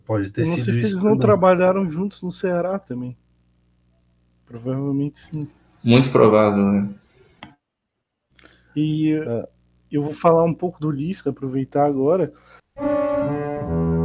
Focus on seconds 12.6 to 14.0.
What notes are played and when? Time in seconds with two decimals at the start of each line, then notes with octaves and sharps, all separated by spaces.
12.79 C#4 D4
13.26 D3
13.66 E2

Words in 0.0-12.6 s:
Pode ter eu não sido. Não sei se eles não trabalharam juntos no Ceará também. Provavelmente sim. Muito provável, né? E é. Eu vou falar um pouco do Lisca, aproveitar agora.